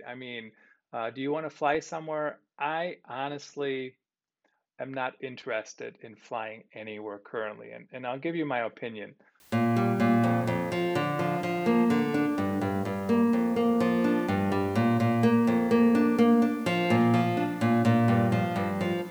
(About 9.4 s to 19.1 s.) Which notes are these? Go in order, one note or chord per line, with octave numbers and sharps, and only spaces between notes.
A#2
G3
A#2
F2
F2
F3
D3
F3
F3
A#3
D3
D4
G2
G2
G2
A#3
F2
A#3
F3
D4
G2
G3
A#2
A#2
A#3
F2
A#3
D4
A#3
D4
F3
A#2
F3
D4
A#2
A#2
G2
F3
G2
F3